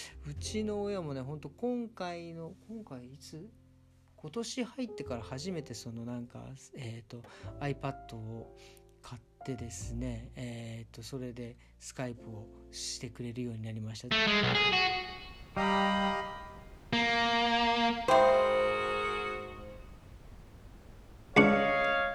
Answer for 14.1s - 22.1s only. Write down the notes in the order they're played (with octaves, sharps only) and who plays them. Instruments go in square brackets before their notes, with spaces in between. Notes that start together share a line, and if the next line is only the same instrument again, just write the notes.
[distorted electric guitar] A3
G#3
B1
G#4
F#4
[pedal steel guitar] G3 [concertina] G4 D#5 F5 [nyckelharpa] A#5 B5
[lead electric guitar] A#3
[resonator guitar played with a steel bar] G#2 C5 [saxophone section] F#4 G#4 A#4 [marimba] E5 G5 B5
[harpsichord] C#2 D4 C#6 [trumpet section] C#5 D#5 F5